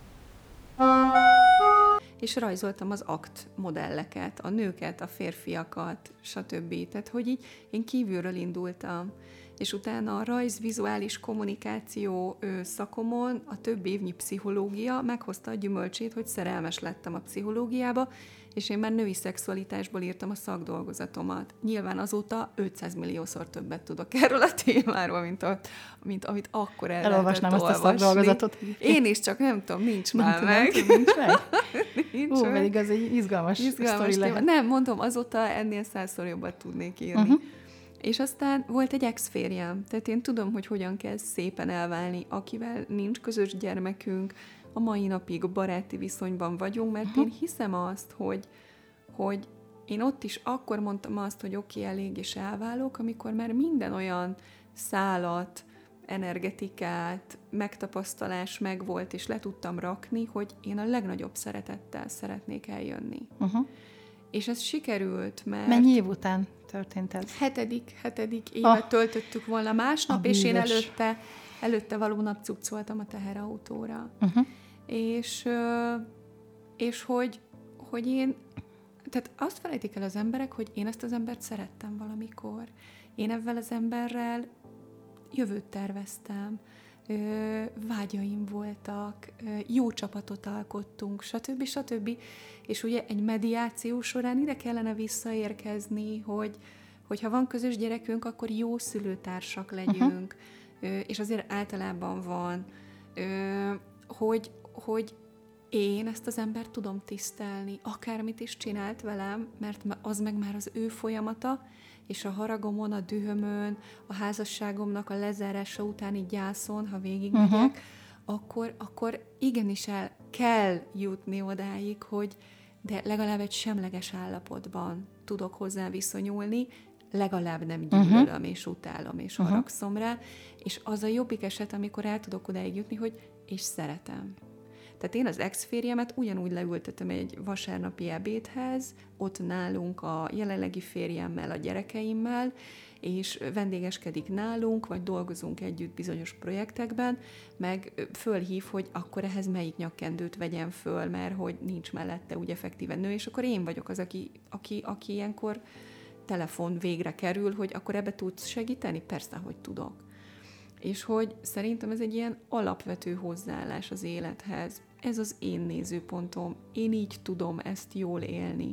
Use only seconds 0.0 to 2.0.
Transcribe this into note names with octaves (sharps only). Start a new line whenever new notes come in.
C4
F#5
G#4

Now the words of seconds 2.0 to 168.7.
és rajzoltam az akt modelleket, a nőket, a férfiakat, stb. Tehát, hogy így én kívülről indultam és utána a rajz-vizuális kommunikáció szakomon a több évnyi pszichológia meghozta a gyümölcsét, hogy szerelmes lettem a pszichológiába, és én már női szexualitásból írtam a szakdolgozatomat. Nyilván azóta 500 milliószor többet tudok erről a témáról, mint, a, mint amit akkor el Elolvasnám ezt a szakdolgozatot. Én is, csak nem tudom, nincs nem már tudom, meg. nincs meg? nincs Ó, meg. pedig az egy izgalmas, izgalmas sztori Nem, mondom, azóta ennél százszor jobbat tudnék írni. Uh-huh. És aztán volt egy ex-férjem, tehát én tudom, hogy hogyan kell szépen elválni, akivel nincs közös gyermekünk, a mai napig baráti viszonyban vagyunk, mert én hiszem azt, hogy, hogy én ott is akkor mondtam azt, hogy oké, okay, elég, és elválok, amikor már minden olyan szálat, energetikát, megtapasztalás megvolt, és le tudtam rakni, hogy én a legnagyobb szeretettel szeretnék eljönni. Uh-huh. És ez sikerült, mert... Mennyi év után történt ez? Hetedik, hetedik évet ah, töltöttük volna másnap, és én előtte, előtte való nap cuccoltam a teherautóra. Uh-huh. És, és hogy, hogy én, tehát azt felejtik el az emberek, hogy én ezt az embert szerettem valamikor. Én ebben az emberrel jövőt terveztem, vágyaim voltak, jó csapatot alkottunk, stb. stb. És ugye egy mediáció során ide kellene visszaérkezni, hogy hogyha van közös gyerekünk, akkor jó szülőtársak legyünk, uh-huh. és azért általában van, hogy, hogy én ezt az embert tudom tisztelni, akármit is csinált velem, mert az meg már az ő folyamata, és a haragomon, a dühömön, a házasságomnak a lezárása utáni gyászon, ha végigmegyek, uh-huh. akkor, akkor igenis el kell jutni odáig, hogy de legalább egy semleges állapotban tudok hozzá viszonyulni, legalább nem mhm. gyűlölöm, uh-huh. és utálom, és uh-huh. haragszom rá, és az a jobbik eset, amikor el tudok odáig jutni, hogy és szeretem. Tehát én az ex-férjemet ugyanúgy leültetem egy vasárnapi ebédhez, ott nálunk a jelenlegi férjemmel, a gyerekeimmel, és vendégeskedik nálunk, vagy dolgozunk együtt bizonyos projektekben, meg fölhív, hogy akkor ehhez melyik nyakkendőt vegyem föl, mert hogy nincs mellette úgy effektíven nő, és akkor én vagyok az, aki, aki, aki ilyenkor telefon végre kerül, hogy akkor ebbe tudsz segíteni? Persze, hogy tudok. És hogy szerintem ez egy ilyen alapvető hozzáállás az élethez ez az én nézőpontom, én így tudom ezt jól élni.